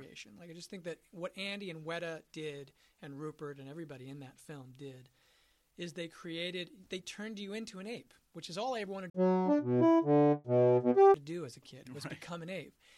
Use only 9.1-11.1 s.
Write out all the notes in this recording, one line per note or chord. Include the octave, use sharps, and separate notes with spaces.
F#3
D4
B2
E4
D3
B2
B2
G4